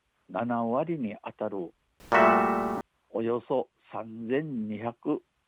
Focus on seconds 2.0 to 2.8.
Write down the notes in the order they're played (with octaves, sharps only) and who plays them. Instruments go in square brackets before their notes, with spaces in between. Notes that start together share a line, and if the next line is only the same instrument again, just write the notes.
[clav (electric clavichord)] A#2 G3 A3 F#4 E5